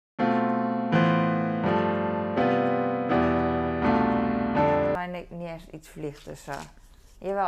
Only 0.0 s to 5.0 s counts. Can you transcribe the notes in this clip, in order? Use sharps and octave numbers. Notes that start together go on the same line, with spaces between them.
B2 A3 C4 F4
A2 E3 B3 F4 C5
G2 F3 A3
C3 G3 B3 F4 B4
E2 B2 G3 B3 E4
C2 B2 A3 D4 F4
F2 D3 G3 D4 A4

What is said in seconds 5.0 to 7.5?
mij niet, eens iets vliegt. Dus jawel,